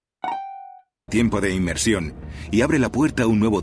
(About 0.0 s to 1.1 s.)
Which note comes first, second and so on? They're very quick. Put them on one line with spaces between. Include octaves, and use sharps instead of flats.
F#5 A#5 G5